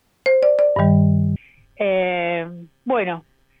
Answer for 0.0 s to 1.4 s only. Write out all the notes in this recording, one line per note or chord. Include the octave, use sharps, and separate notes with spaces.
C5
D5
D5
G2 D#3 G3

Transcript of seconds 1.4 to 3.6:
Eh, bueno,